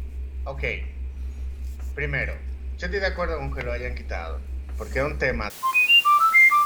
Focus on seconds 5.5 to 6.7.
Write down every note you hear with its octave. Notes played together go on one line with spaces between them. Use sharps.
C6
D#7
F7
D6
E6
C7
D6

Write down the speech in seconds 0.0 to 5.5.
Ok. Primero, yo estoy de acuerdo con que lo hayan quitado. Porque es un tema